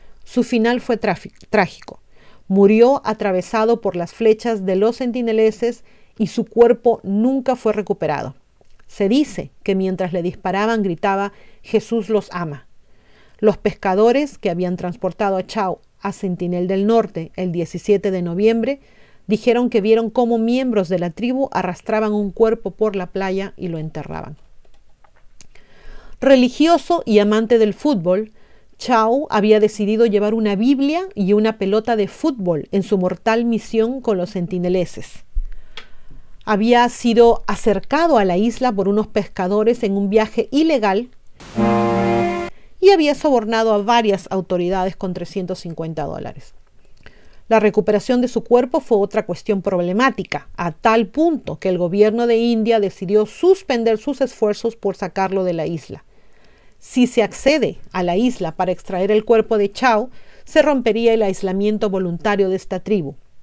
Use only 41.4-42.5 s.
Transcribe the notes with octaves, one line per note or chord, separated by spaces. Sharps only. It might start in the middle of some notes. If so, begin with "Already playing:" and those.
A#2 G#3 A#3 F4
G3 F4